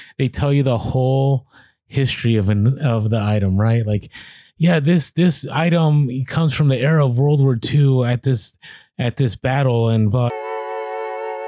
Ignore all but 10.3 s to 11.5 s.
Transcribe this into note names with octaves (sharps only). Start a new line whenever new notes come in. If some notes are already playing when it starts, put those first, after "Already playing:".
Already playing: F#4 A4 C#5
B5
B5
A#5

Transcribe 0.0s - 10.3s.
they tell you the whole history of an of the item, right? Like, yeah, this this item comes from the era of World War II at this at this battle and blah.